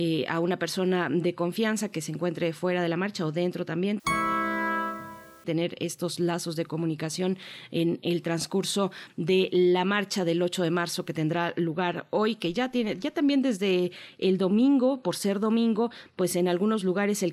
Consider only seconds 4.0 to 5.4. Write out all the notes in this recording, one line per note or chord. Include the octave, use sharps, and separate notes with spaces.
C2 G#3 E4 C#6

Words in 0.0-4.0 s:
a una persona de confianza que se encuentre fuera de la marcha o dentro también,